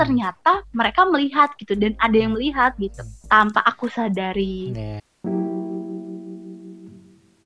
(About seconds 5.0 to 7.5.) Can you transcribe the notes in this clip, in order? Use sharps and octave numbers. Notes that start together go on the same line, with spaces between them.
F#3 A#3 E4 G4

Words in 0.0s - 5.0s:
ternyata mereka melihat gitu dan ada yang melihat gitu tanpa aku sadari yeah.